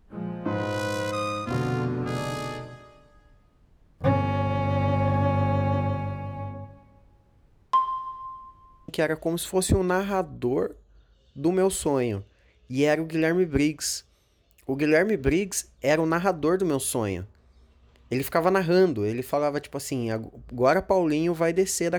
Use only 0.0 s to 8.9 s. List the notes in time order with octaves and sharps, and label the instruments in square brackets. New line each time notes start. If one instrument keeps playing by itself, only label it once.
[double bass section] A#2 F3 G#3
[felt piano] G#2 [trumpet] B4 [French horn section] C5
[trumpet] D#6
[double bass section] F1 B2 D3 [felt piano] B3 F#4 [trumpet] F4
[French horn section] D#4 A4 D5 [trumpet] G#4
[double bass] G1 C#4
[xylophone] C6